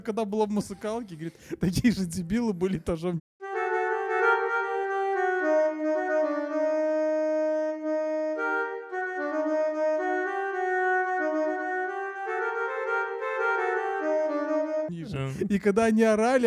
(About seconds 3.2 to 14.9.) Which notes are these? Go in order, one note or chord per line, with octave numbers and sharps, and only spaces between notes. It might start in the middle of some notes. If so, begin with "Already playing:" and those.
G4
F#4 A4
F#4 A4
G4
F#4 A4
G4 A#4
G4 A#4
G4
G4
F#4
D#4
D#4
F#4
D#4
D4
D#4
D#4
G4 A#4
F#4
F#4
D4
D#4
D#4
D#4
F#4
G4
F#4
F#4
D#4
D#4
F#4
F#4
G4
G4
F#4 A4
G4 A#4
G4 A#4
A4 C5
G4 A#4
A4 C5
G4 A#4
F#4 A4
G4
D#4
D4
D#4
D#4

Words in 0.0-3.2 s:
когда была в музыкалке, говорит, такие же дебилы были этажом